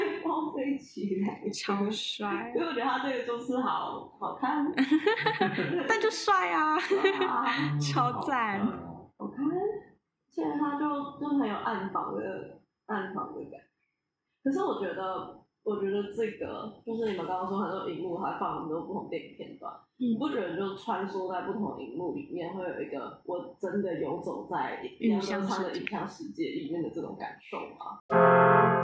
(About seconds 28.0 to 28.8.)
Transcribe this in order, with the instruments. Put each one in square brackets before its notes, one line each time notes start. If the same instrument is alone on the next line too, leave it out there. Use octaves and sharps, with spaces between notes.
[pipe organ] C3 F3 A3 G#4